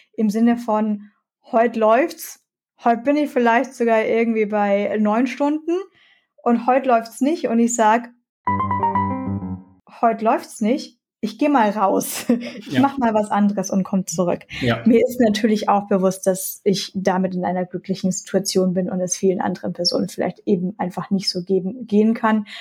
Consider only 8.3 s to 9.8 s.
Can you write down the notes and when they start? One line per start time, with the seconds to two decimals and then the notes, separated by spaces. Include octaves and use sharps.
8.47 G2 B5
8.60 G2 C6
8.71 B5
8.80 G3 A#5
8.94 G2 B5
9.10 C4
9.26 G2
9.42 F#2